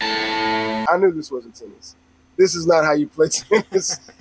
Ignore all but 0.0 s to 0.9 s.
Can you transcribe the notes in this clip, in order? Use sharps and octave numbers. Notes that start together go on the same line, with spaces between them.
A2 A5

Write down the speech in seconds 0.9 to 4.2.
I knew this wasn't tennis. This is not how you play tennis.